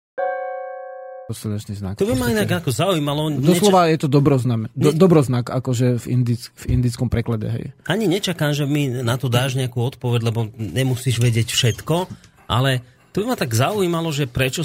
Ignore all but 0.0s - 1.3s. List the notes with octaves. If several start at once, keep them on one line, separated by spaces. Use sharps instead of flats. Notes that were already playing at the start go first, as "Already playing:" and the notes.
C5 C#5 F#5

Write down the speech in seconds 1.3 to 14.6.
to slnečný znak. To by ma inak ako zaujímalo. Doslova niečo... je to dobroznak, do, dobroznak, akože v, indic, v indickom preklade, hej. Ani nečakám, že mi na to dáš nejakú odpoveď, lebo nemusíš vedieť všetko, ale to by ma tak zaujímalo, že prečo